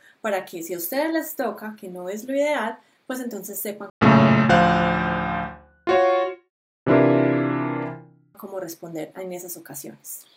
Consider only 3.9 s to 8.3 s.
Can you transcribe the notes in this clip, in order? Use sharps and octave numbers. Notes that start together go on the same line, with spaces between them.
A1 F#2 A#2 C#3 A3
A1 D2 F3 C5 F5 F#6
F4 F#4 C#5
C3 E3 D4 E4 F4 A#4